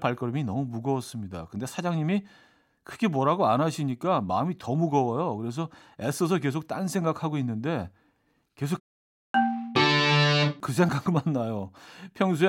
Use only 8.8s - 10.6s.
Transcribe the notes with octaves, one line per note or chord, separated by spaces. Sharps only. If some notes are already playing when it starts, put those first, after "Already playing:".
A#3
D3 D4 F#4